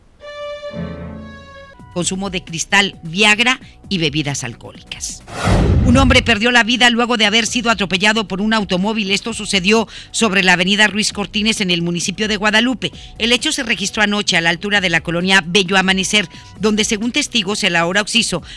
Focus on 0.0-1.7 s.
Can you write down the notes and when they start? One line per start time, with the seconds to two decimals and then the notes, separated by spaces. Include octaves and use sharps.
0.23 D5
0.70 E2 C#3 F3 A3
1.16 C#5